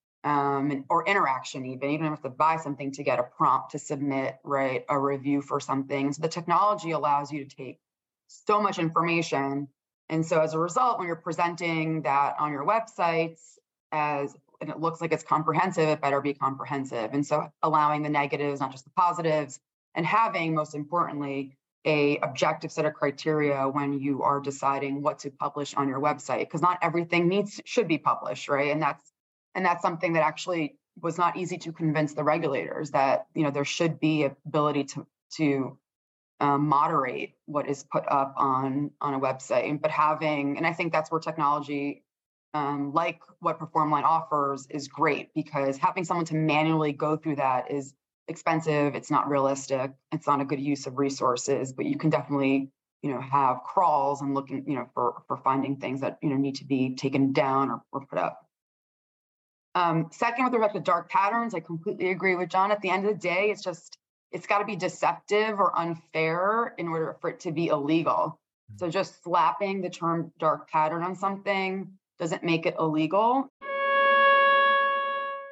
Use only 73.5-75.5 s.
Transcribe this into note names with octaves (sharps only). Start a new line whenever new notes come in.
C#5